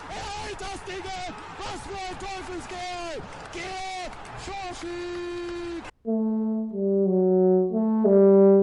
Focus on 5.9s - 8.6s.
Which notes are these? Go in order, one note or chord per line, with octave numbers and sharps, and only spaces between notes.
A3
G3
F#3
A3
G3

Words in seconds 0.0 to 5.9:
Er hält das Ding! Was für ein Teufelskerl! Georg Schorschig!